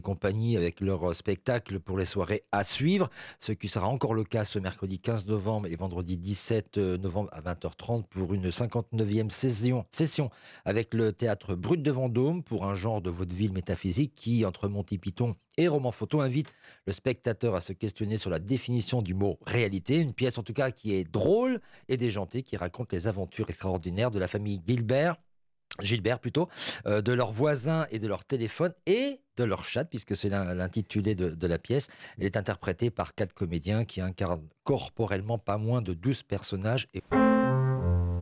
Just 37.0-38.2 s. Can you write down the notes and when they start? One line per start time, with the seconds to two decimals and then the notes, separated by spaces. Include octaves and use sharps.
37.12 A3 C4
37.46 C3
37.81 F2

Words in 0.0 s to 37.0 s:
compagnies avec leurs euh, spectacles pour les soirées à suivre, ce qui sera encore le cas ce mercredi 15 novembre et vendredi 17 novembre à 20h30 pour une 59e session, session avec le théâtre Brut de Vendôme pour un genre de vaudeville métaphysique qui, entre Monty Python et roman photo, invite le spectateur à se questionner sur la définition du mot réalité, une pièce en tout cas qui est drôle et déjantée, qui raconte les aventures extraordinaires de la famille Gilbert Gilbert plutôt, euh, de leurs voisins et de leur téléphone et de leur chat, puisque c'est l'in- l'intitulé de, de la pièce. Elle est interprétée par quatre comédiens qui incarnent corporellement pas moins de 12 personnages et